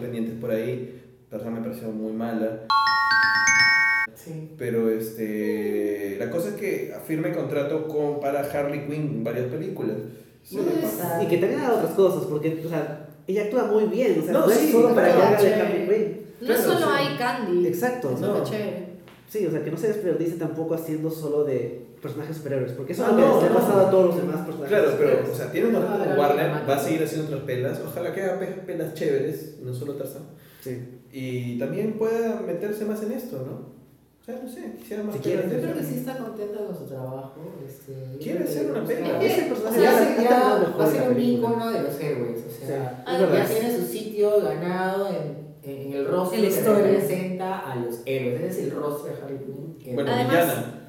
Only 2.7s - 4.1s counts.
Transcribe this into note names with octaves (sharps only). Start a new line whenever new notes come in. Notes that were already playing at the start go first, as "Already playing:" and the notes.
Already playing: A5 C#6 F6
A#6
G6
A6
A#6
C#7
A6
A#6